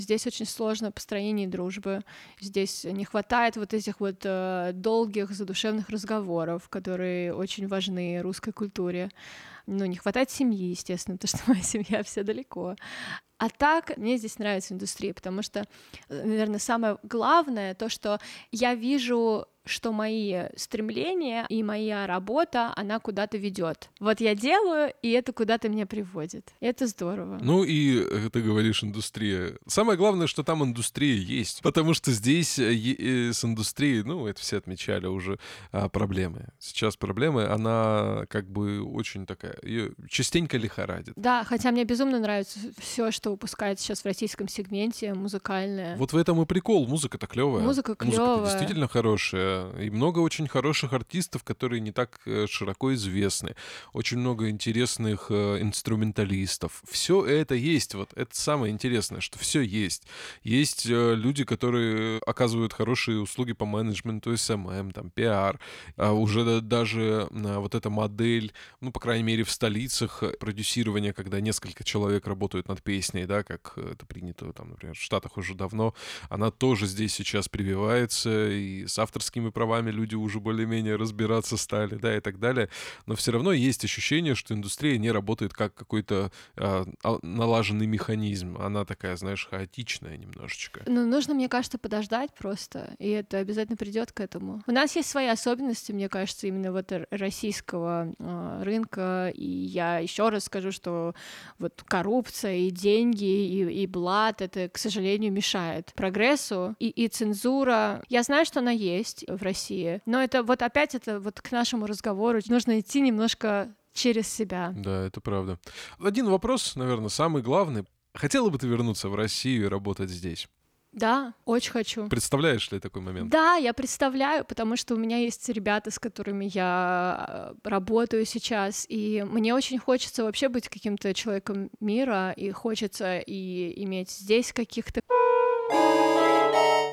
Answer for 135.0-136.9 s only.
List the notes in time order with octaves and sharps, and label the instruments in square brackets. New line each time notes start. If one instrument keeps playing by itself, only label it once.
[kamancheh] A#4 [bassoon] B4
[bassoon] D3 [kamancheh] D#4 G#5 [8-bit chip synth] E4 C#5 F5
[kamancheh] G#4 E5
[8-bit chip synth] D#5 F#5 A#5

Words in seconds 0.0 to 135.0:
Здесь очень сложно построение дружбы. Здесь не хватает вот этих вот э, долгих задушевных разговоров, которые очень важны русской культуре. Ну, не хватает семьи, естественно, потому что моя семья вся далеко. А так мне здесь нравится индустрия, потому что, э, наверное, самое главное то, что я вижу что мои стремления и моя работа, она куда-то ведет. Вот я делаю, и это куда-то меня приводит. Это здорово. Ну и э, ты говоришь индустрия. Самое главное, что там индустрия есть, потому что здесь э, э, с индустрией, ну, это все отмечали уже, а, проблемы. Сейчас проблемы, она как бы очень такая, ее частенько лихорадит. Да, хотя мне безумно нравится все, что выпускается сейчас в российском сегменте, музыкальное. Вот в этом и прикол, музыка-то клевая. Музыка клевая. Музыка действительно хорошая и много очень хороших артистов, которые не так э, широко известны, очень много интересных э, инструменталистов. Все это есть, вот это самое интересное, что все есть. Есть э, люди, которые оказывают хорошие услуги по менеджменту, СММ, там, пиар, а уже даже вот эта модель, ну, по крайней мере, в столицах продюсирования, когда несколько человек работают над песней, да, как это принято, там, например, в Штатах уже давно, она тоже здесь сейчас прививается, и с авторским авторскими правами люди уже более-менее разбираться стали, да, и так далее. Но все равно есть ощущение, что индустрия не работает как какой-то а, налаженный механизм. Она такая, знаешь, хаотичная немножечко. Ну, нужно, мне кажется, подождать просто, и это обязательно придет к этому. У нас есть свои особенности, мне кажется, именно вот российского э, рынка, и я еще раз скажу, что вот коррупция и деньги и, и блат, это, к сожалению, мешает прогрессу, и, и цензура. Я знаю, что она есть, в России. Но это вот опять это вот к нашему разговору нужно идти немножко через себя. Да, это правда. Один вопрос, наверное, самый главный. Хотела бы ты вернуться в Россию и работать здесь? Да, очень хочу. Представляешь ли такой момент? Да, я представляю, потому что у меня есть ребята, с которыми я э, работаю сейчас, и мне очень хочется вообще быть каким-то человеком мира, и хочется и иметь здесь каких-то